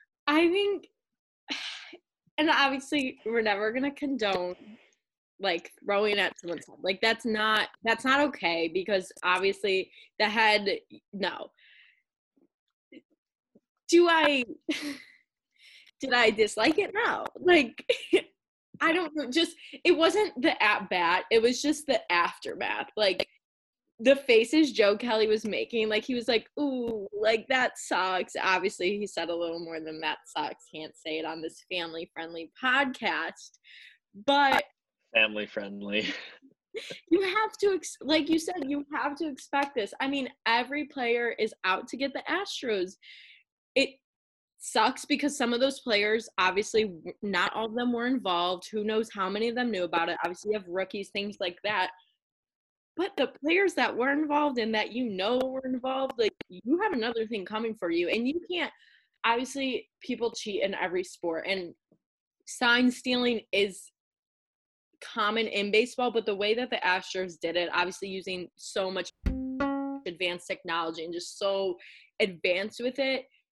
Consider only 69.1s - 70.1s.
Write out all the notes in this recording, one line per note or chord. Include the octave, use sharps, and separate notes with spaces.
C4
C#4